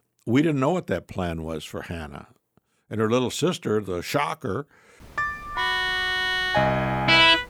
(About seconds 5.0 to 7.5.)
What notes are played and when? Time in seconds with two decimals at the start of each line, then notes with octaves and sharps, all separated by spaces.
5.18 D6 A6
5.57 F#4 B5
6.55 C2 D#5 G#5
7.08 E4 B4